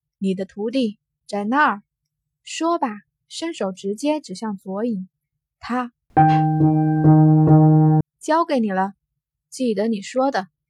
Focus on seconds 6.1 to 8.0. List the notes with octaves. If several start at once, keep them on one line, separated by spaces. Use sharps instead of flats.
D#3 G5
D#3
D#3
D#3